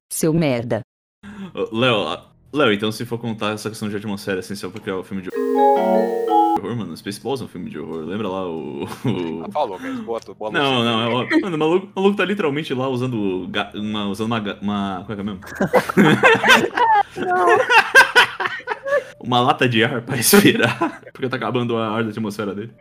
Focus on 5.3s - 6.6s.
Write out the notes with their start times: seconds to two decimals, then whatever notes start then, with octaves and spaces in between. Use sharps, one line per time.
5.32 C4 G#4 A#4
5.55 G#4 C#5 G#5
5.76 G3 A#3 F4 C#5 E5 F#5
5.95 A4 A#4
6.28 E4 F#5 G#5